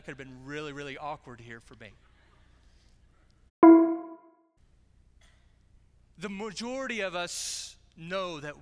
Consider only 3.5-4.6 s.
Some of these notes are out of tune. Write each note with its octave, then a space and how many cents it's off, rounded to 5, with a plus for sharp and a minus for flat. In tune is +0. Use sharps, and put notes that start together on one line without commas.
E4 +5 F5 +0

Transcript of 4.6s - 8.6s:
The majority of us know that